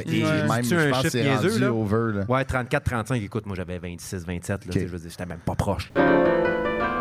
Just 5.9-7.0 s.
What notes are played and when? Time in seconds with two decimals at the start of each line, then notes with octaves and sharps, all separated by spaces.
5.96 C#3 F3 G3 D#4
6.07 A3 D5
6.25 E3
6.45 B4
6.65 D5
6.80 A#3 B3 C5